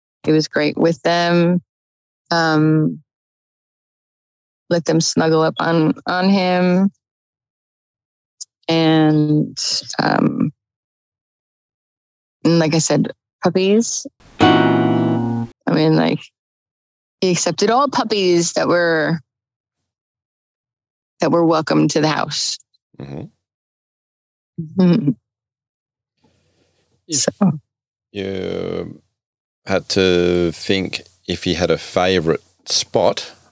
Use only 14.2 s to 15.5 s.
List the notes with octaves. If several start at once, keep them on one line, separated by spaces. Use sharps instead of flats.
A#2 E3 C4 C#4 D#4 F4 F#4 F#5